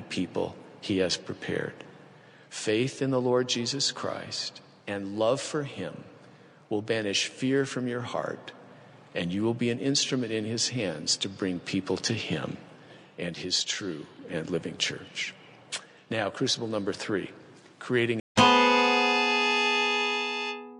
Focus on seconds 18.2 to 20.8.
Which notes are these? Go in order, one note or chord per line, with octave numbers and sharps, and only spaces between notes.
B3 G#4 C5 A5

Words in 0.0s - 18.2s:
people He has prepared. Faith in the Lord Jesus Christ and love for Him will banish fear from your heart, and you will be an instrument in His hands to bring people to Him and His true and living church. Now, crucible number three creating